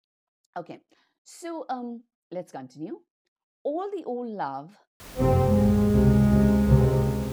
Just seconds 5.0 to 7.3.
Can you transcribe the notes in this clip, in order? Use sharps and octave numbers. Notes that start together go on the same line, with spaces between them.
F#1 F2 C3 C4
A#1 G#2 G#3
C#2 C3
C#2 C3
C#2 C3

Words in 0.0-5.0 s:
Okay so um let's continue. All the old love